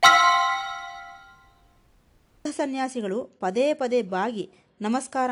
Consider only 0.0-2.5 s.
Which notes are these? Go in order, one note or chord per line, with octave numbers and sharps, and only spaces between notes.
F5 G5 C6 E6 F6 B6